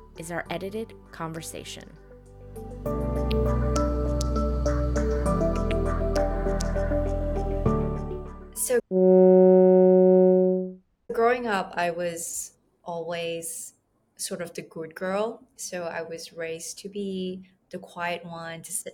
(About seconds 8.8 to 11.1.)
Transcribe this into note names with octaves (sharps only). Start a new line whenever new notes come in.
F#3